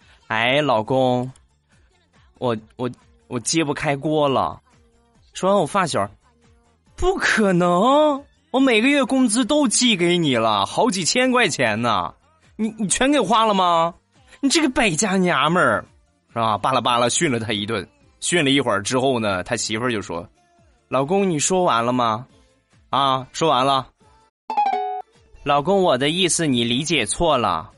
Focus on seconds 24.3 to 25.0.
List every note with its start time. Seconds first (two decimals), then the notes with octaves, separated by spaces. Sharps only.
24.50 A5
24.57 G#5
24.66 G5
24.73 G#4 F#5